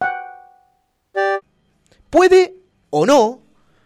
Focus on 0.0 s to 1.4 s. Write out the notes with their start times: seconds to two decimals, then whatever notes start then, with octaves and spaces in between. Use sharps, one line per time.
0.01 F#5 G5
1.16 G4 D5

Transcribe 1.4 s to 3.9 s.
puede o no